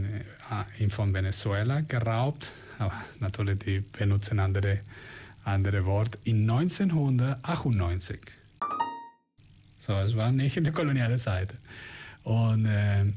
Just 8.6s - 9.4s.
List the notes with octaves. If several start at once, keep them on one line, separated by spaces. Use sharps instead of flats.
D6
D#6
A#5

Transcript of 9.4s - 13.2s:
So, es war nicht in der kolonialen Zeit. Und äh,